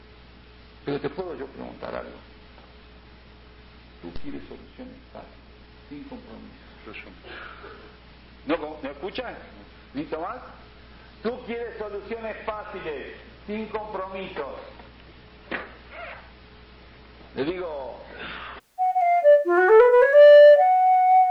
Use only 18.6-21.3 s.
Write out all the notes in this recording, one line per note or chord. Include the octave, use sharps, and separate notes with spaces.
F#5
F#5
F5
D5
F4
F#4
A4
B4
B4
C#5
D5
F#5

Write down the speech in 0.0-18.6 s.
Pero te puedo yo preguntar algo. Tú quieres soluciones fáciles, sin compromiso. ¿No, ¿Me escuchan? ¿Listo más? Tú quieres soluciones fáciles, sin compromisos. Le digo,